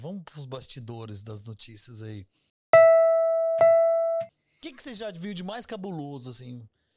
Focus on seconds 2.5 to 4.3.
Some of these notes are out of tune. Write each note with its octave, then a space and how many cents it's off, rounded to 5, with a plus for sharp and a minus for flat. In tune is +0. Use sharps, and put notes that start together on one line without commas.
E5 -5
E5 +10